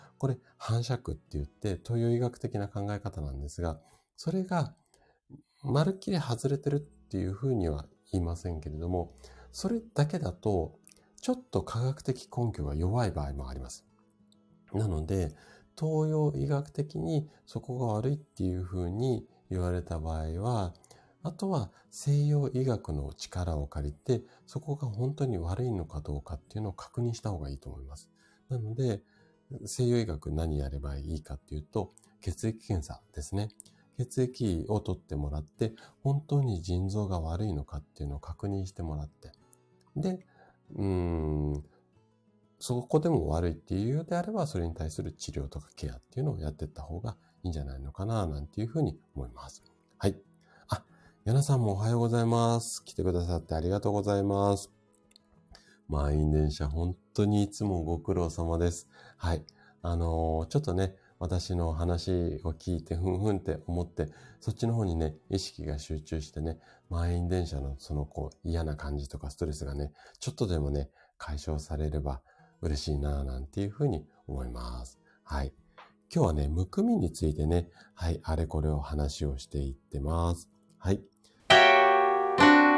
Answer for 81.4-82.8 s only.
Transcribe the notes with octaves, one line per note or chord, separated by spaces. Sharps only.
A#3 F#4 G4 C#5 E5 G5
C4 D4 F#4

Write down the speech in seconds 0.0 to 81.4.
これ反射区って言って東洋医学的な考え方なんですが、それがまるっきり外れてるっていうふうには言いませんけれども、それだけだとちょっと科学的根拠が弱い場合もあります。なので、東洋医学的にそこが悪いっていうふうに言われた場合は、あとは西洋医学の力を借りて、そこが本当に悪いのかどうかっていうのを確認した方がいいと思います。なので、西洋医学何やればいいかっていうと、血液検査ですね。血液を取ってもらって、本当に腎臓が悪いのかっていうのを確認してもらって、で、うーん、そこでも悪いっていうようであれば、それに対する治療とかケアっていうのをやっていった方がいいんじゃないのかな、なんていうふうに思います。はい。あ、ヤナさんもおはようございます。来てくださってありがとうございます。満員電車、本当にいつもご苦労様です。はい。あのー、ちょっとね、私の話を聞いて、ふんふんって思って、そっちの方にね、意識が集中してね、満員電車のそのこう嫌な感じとかストレスがね、ちょっとでもね、解消されれば嬉しいなぁなんていうふうに思います。はい。今日はね、むくみについてね、はい、あれこれを話をしていってます。はい。